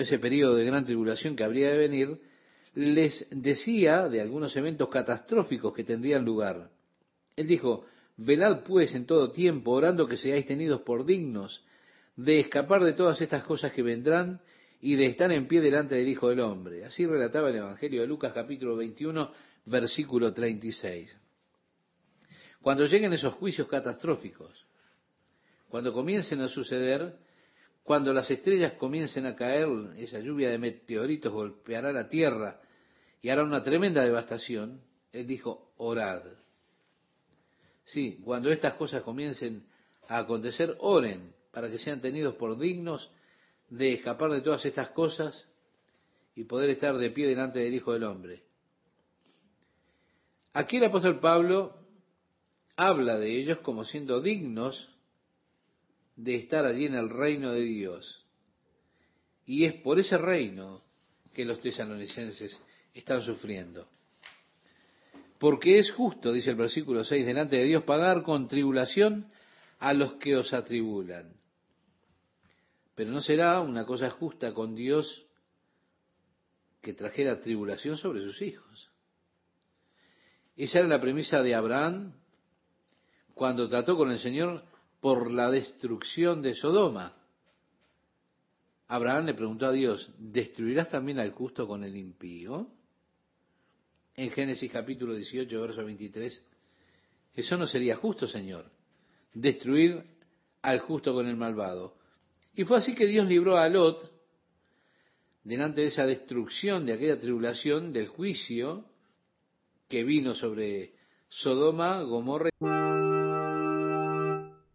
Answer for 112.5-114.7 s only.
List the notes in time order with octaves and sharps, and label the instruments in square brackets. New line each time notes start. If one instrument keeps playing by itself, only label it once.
[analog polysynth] D#3 G4 E6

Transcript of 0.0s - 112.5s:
ese periodo de gran tribulación que habría de venir, les decía de algunos eventos catastróficos que tendrían lugar. Él dijo, velad pues en todo tiempo, orando que seáis tenidos por dignos de escapar de todas estas cosas que vendrán y de estar en pie delante del Hijo del Hombre. Así relataba el Evangelio de Lucas capítulo 21, versículo 36. Cuando lleguen esos juicios catastróficos, cuando comiencen a suceder, cuando las estrellas comiencen a caer, esa lluvia de meteoritos golpeará la tierra y hará una tremenda devastación, él dijo, orad. Sí, cuando estas cosas comiencen a acontecer, oren para que sean tenidos por dignos de escapar de todas estas cosas y poder estar de pie delante del Hijo del Hombre. Aquí el apóstol Pablo habla de ellos como siendo dignos de estar allí en el reino de Dios. Y es por ese reino que los tesalonicenses están sufriendo. Porque es justo, dice el versículo 6, delante de Dios pagar con tribulación a los que os atribulan. Pero no será una cosa justa con Dios que trajera tribulación sobre sus hijos. Esa era la premisa de Abraham cuando trató con el Señor por la destrucción de Sodoma. Abraham le preguntó a Dios, ¿destruirás también al justo con el impío? En Génesis capítulo 18, verso 23, eso no sería justo, Señor, destruir al justo con el malvado. Y fue así que Dios libró a Lot delante de esa destrucción, de aquella tribulación, del juicio que vino sobre Sodoma, Gomorra